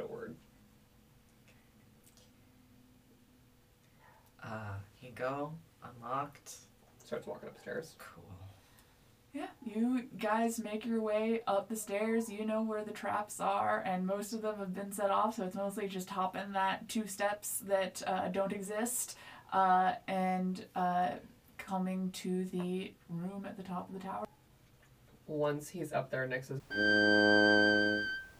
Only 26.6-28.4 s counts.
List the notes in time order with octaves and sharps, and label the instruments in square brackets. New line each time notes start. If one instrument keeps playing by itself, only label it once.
[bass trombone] G#2 [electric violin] G6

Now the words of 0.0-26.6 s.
a word. Uh, you go unlocked. Starts walking upstairs. Cool. Yeah, you guys make your way up the stairs. You know where the traps are, and most of them have been set off, so it's mostly just hopping that two steps that uh, don't exist uh, and uh, coming to the room at the top of the tower. Once he's up there, Nix is